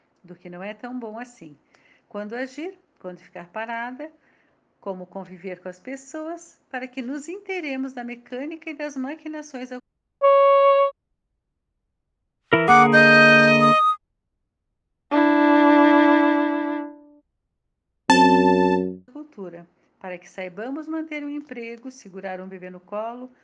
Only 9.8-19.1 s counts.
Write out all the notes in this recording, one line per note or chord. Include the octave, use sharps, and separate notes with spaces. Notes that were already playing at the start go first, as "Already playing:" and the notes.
C#5
E3 E4 A#4
D3 A#3 G#4 F#5 D6
D#5 G6
D#6
D4 E4
F#2 C4 A5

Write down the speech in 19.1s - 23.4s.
cultura, para que saibamos manter um emprego, segurar um bebê no colo,